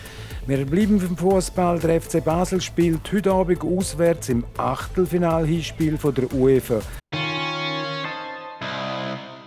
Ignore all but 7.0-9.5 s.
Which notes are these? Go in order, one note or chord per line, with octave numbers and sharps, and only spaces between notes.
D#3 C#4 F4
C5 D#5 A5
C2 E4 D#5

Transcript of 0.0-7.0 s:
Wir bleiben beim Fußball. Der FC Basel spielt heute Abend auswärts im Achtelfinal-Hinspiel der UEFA